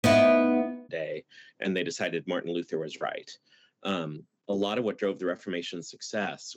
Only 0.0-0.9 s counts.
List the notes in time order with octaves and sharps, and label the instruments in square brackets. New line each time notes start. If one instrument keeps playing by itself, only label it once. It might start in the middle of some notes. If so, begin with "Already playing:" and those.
[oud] B3 D#4 E4